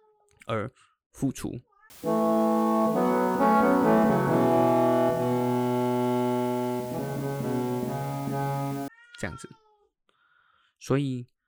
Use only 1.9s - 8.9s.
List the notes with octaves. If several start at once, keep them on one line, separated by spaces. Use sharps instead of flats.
E3 A3
F#3 B3
A3 C#4
F#3 B3
E3 A3
C#3 F#3
B2 E3
B2
E3
C#3
C#3
B2
C#3
C#3